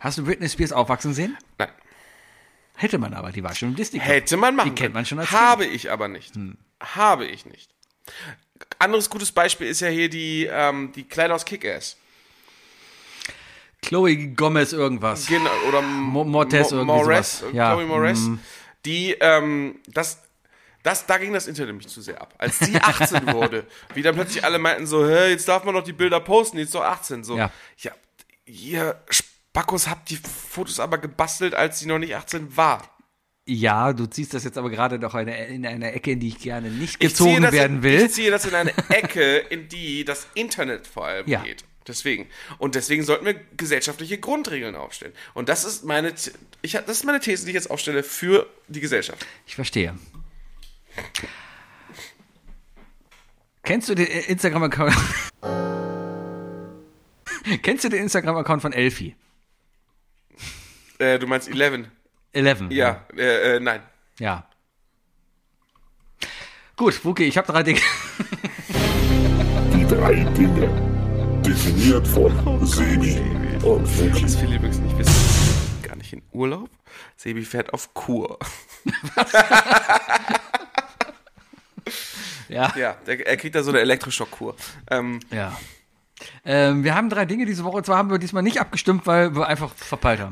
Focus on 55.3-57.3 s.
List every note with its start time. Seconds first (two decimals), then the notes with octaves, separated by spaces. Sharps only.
55.43 G#2 D#3 F3 C#4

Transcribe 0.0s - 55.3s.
Hast du Britney Spears aufwachsen sehen? Nein. Hätte man aber, die war schon im Disney. Club. Hätte man machen Die kennt man schon als Habe ich aber nicht. Habe ich nicht. Anderes gutes Beispiel ist ja hier die, ähm, die Kleider aus Kick-Ass. Chloe Gomez irgendwas. Genau, oder Mo- Mortez irgendwie Morez, sowas. Ja, Chloe Morez. mm. Die, ähm, das, das, da ging das Internet nämlich zu sehr ab. Als sie 18 wurde, wie dann plötzlich alle meinten so, hä, jetzt darf man doch die Bilder posten, ist doch 18. So, Ja. ja, ihr Spackos habt die Fotos aber gebastelt, als sie noch nicht 18 war. Ja, du ziehst das jetzt aber gerade doch eine, in eine Ecke, in die ich gerne nicht gezogen werden in, will. Ich ziehe das in eine Ecke, in die das Internet vor allem Ja. geht. Deswegen. Und deswegen sollten wir gesellschaftliche Grundregeln aufstellen. Und das ist meine, ich, das ist meine These, die ich jetzt aufstelle für die Gesellschaft. Ich verstehe. Kennst du den äh, Instagram-Account?